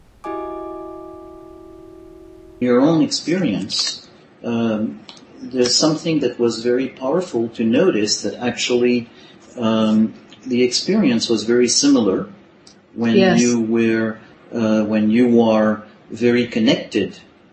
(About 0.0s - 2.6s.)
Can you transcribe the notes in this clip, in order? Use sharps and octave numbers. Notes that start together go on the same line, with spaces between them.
E4 F#4 G4 D#5 G#5 D6